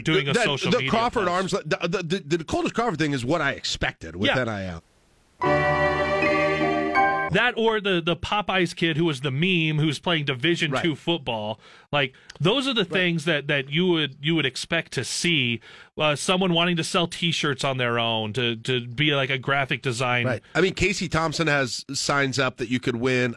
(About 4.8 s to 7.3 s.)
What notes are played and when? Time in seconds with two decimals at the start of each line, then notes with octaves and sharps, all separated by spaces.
5.42 D#2 D3 F#4 G4 D5 B5
6.22 D#4 C7 D#7
6.60 D#4 F5
6.95 E5 G5 C6 G6 C#7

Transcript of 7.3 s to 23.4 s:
That or the the Popeyes kid who was the meme who's playing Division two football. Like those are the things that that you would you would expect to see. Uh, someone wanting to sell T-shirts on their own to to be like a graphic design. Right. I mean, Casey Thompson has signs up that you could win.